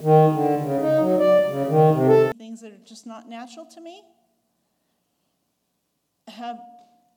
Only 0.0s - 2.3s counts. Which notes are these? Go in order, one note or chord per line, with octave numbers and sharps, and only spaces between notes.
D#3
D3
C#3
D#4
F#3
D5
C#3
D#3
C3
A4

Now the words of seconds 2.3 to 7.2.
Things that are just not natural to me have